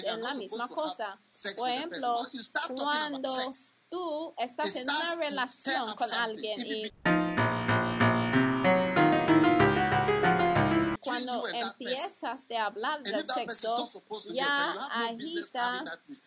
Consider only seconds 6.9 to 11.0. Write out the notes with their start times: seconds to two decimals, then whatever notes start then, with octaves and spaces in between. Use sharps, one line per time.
7.05 F3 D#4
7.37 A#1
7.68 A#1
8.00 A#1
8.33 C3
8.64 F#3
8.96 D#3 F4
9.12 D#4
9.28 D#3 E4
9.43 F4
9.59 C#2 G4
9.76 F#4
9.92 C#2 F#4
10.08 G#4
10.23 F3 F#4
10.39 F4
10.55 C#2 D#4
10.71 E4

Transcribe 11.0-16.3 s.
cuando empiezas de hablar del sexo, ya agita